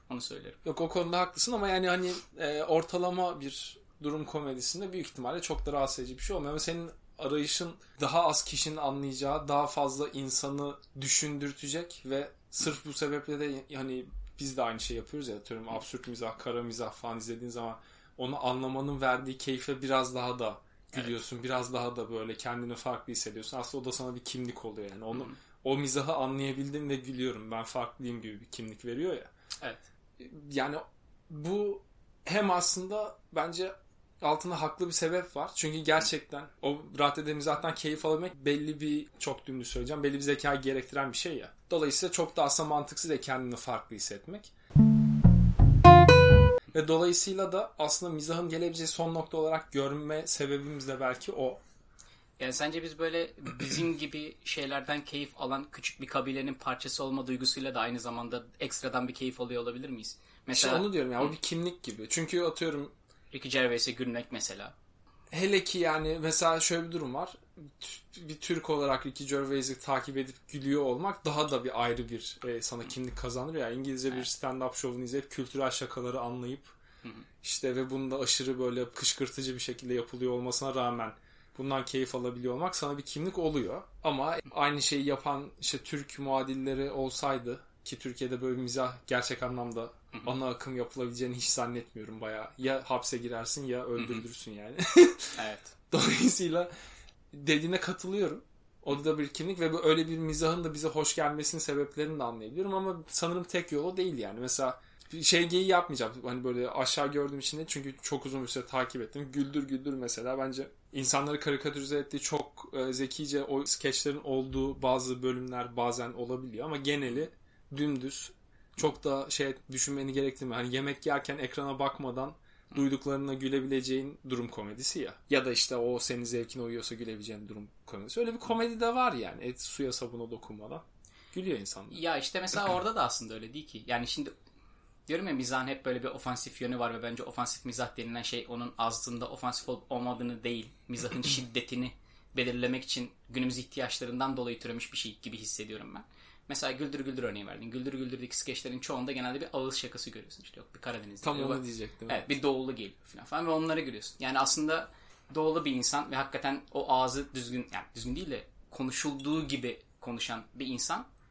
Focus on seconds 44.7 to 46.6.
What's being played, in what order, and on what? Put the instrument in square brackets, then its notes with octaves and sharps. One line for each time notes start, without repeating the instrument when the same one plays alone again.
[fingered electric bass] D3 A3
D1 A#2 F3
F1 A2 C#3
[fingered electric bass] F2 C#3 E3 [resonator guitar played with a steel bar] F4
[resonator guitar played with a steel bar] B4
[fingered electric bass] D2 G2 C#3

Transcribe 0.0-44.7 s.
Onu söylerim. yok o konuda haklısın ama yani hani e, ortalama bir durum komedisinde büyük ihtimalle çok da rahatsız edici bir şey olmuyor. Ama senin arayışın daha az kişinin anlayacağı, daha fazla insanı düşündürtecek ve sırf bu sebeple de hani biz de aynı şey yapıyoruz ya atıyorum absürt mizah, kara mizah falan izlediğin zaman onu anlamanın verdiği keyfe biraz daha da gülüyorsun. Biraz daha da böyle kendini farklı hissediyorsun. Aslında o da sana bir kimlik oluyor yani. Onu o mizahı anlayabildim ve gülüyorum. Ben farklıyım gibi bir kimlik veriyor ya. Evet. Yani bu hem aslında bence altında haklı bir sebep var. Çünkü gerçekten o raddede mizahtan keyif alabilmek belli bir çok dümdüz söyleyeceğim. Belli bir zekayı gerektiren bir şey ya. Dolayısıyla çok da aslında mantıksız da kendini farklı hissetmek.